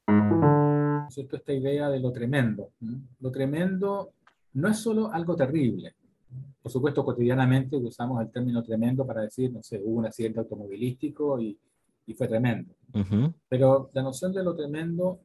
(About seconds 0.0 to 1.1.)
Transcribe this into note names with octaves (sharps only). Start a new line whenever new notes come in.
G#2
G#2
E3
D3